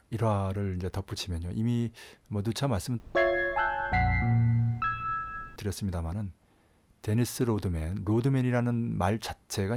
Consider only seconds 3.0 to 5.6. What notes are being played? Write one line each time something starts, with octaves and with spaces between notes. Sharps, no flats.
F4 C#5 E5 G#6 A6 C7
G#5 A5 E6 F#6 G6
A#1 F2 F#5 B6 C7
A#2
E6 G#6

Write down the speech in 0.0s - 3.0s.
일화를 이제 덧붙이면요. 이미 뭐 누차 말씀을